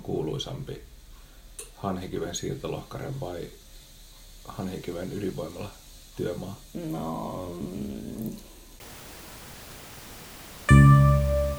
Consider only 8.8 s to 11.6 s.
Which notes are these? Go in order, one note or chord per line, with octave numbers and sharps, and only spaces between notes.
C#2 D5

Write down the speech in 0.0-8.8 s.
kuuluisampi? Hanhikiven siirtolohkaren vai Hanhikiven ydinvoimalla työmaa? No,